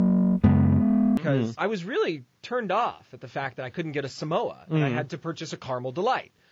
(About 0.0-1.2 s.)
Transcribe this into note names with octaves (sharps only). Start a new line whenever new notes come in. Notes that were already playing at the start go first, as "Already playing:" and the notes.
Already playing: F#3 A#3
F#2 C#3 G#3 B3